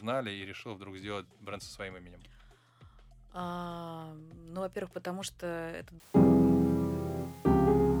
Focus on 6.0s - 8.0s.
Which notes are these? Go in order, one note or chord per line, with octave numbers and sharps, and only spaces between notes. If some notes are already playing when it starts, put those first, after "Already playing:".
F2 C3 E3 G3 G#4
C#2 C3 F3 C4 G4
G#4
G#4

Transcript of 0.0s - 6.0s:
знали, и решил вдруг сделать бренд со своим именем? А, ну, во-первых, потому что этот